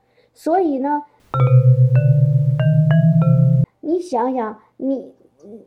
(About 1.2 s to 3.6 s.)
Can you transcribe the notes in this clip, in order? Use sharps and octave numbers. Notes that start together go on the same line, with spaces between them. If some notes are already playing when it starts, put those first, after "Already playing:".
C3
B2
C3
D3
D#3
E3
C3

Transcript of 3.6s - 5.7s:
你想想，你